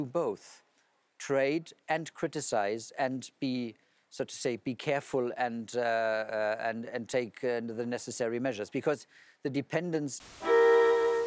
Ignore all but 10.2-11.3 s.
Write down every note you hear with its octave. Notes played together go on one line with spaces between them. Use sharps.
E4 G4 A#4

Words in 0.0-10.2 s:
both, trade and criticize and be so to say, be careful and, uh, uh, and, and take uh, the necessary measures because the dependence